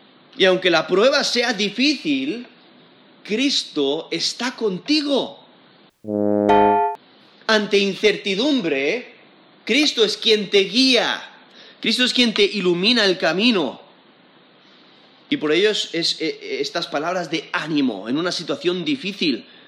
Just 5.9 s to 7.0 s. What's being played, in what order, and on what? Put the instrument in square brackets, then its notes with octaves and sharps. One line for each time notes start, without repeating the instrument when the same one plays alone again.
[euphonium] G#2
[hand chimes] G#4 F5 A5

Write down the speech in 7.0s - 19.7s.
Ante incertidumbre, Cristo es quien te guía. Cristo es quien te ilumina el camino. Y por ello es, eh, estas palabras de ánimo en una situación difícil,